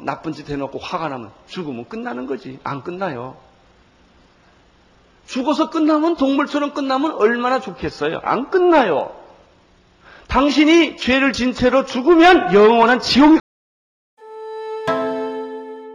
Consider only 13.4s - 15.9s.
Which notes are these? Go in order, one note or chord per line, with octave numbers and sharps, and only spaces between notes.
A4
C4 E4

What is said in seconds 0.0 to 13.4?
나쁜 짓 해놓고 화가 나면 죽으면 끝나는 거지. 안 끝나요. 죽어서 끝나면 동물처럼 끝나면 얼마나 좋겠어요. 안 끝나요. 당신이 죄를 진 채로 죽으면 영원한 지옥에